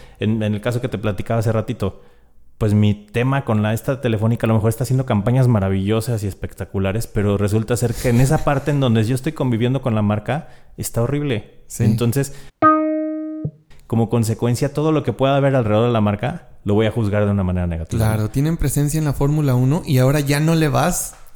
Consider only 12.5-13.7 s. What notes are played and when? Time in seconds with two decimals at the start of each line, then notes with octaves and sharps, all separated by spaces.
12.62 D#4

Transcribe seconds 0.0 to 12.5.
en, el caso que te platicaba hace ratito, pues mi tema con la esta telefónica a lo mejor está haciendo campañas maravillosas y espectaculares, pero resulta ser que en esa parte en donde yo estoy conviviendo con la marca está horrible. Entonces,